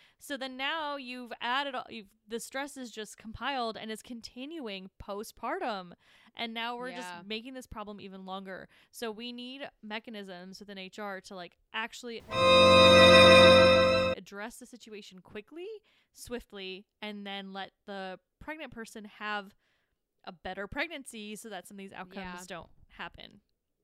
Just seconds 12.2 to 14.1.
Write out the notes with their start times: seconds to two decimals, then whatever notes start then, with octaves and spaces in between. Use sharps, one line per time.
12.32 F#2 A#2 E4 C5 D#6 E6